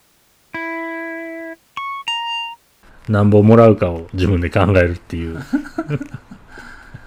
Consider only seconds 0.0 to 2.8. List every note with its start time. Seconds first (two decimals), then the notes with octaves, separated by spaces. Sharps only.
0.54 E4
1.77 C#6
2.08 A#5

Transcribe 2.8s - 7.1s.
なんぼもらうかを自分で考えるっていう。